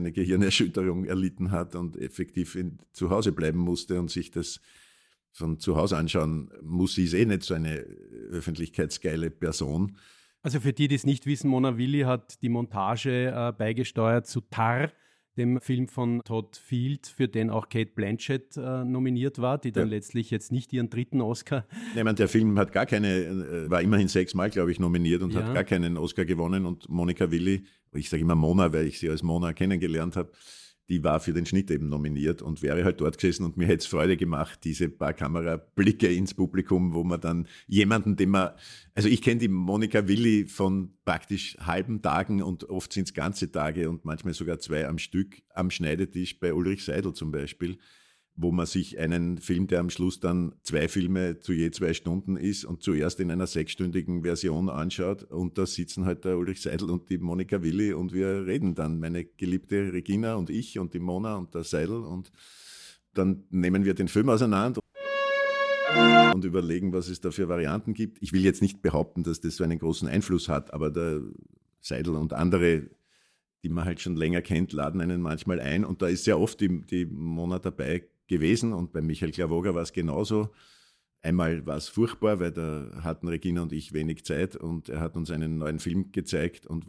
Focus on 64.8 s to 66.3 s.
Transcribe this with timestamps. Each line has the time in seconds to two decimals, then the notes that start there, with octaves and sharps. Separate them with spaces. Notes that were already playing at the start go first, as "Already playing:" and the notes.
65.03 C#5
65.46 C#5
65.90 D#3 A#3 F4 F5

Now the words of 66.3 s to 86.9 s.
und überlegen, was es da für Varianten gibt. Ich will jetzt nicht behaupten, dass das so einen großen Einfluss hat, aber der Seidel und andere, die man halt schon länger kennt, laden einen manchmal ein und da ist sehr oft die, die Mona dabei gewesen und bei Michael Klavoger war es genauso. Einmal war es furchtbar, weil da hatten Regina und ich wenig Zeit und er hat uns einen neuen Film gezeigt und